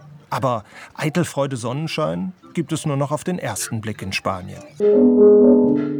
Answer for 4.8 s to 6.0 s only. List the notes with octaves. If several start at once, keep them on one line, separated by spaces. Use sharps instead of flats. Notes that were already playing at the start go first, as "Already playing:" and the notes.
Already playing: G#3
B3 D4
G#3
B3 D4
D3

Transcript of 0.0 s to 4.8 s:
Aber Eitelfreude Sonnenschein gibt es nur noch auf den ersten Blick in Spanien.